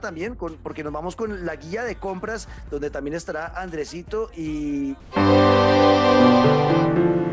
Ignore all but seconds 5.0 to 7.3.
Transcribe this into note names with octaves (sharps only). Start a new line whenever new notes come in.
G2 B3 D4 G4 C5
B2
D3
E3
F3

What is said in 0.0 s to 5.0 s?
también, con, porque nos vamos con la guía de compras donde también estará Andresito y,